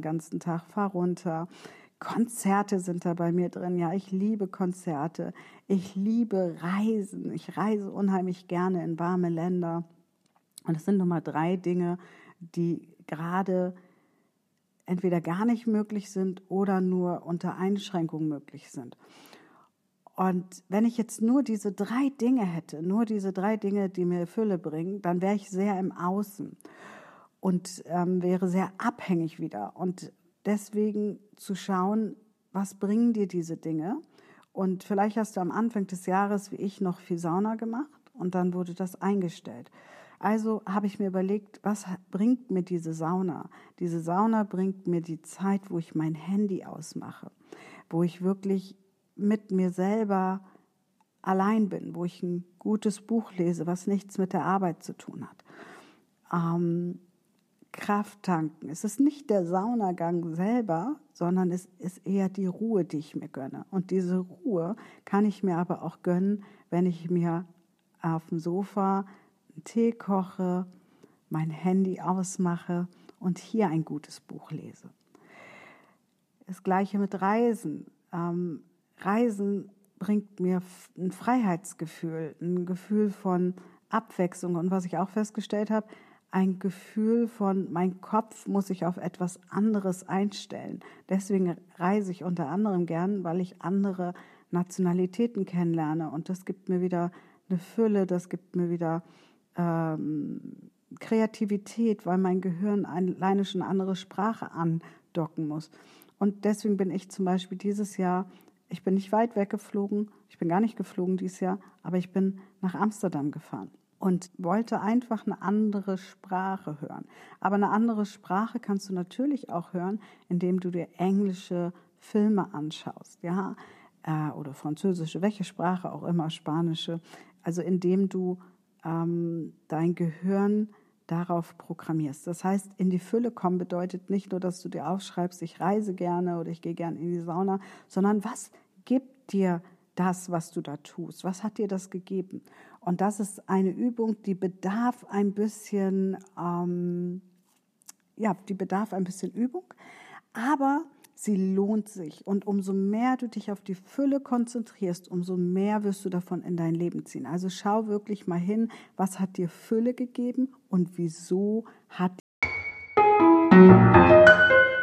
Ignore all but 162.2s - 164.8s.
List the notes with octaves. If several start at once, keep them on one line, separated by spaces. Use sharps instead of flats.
C#7
G#4
E4
F#3
A#1
F2
D#5
F#6
C5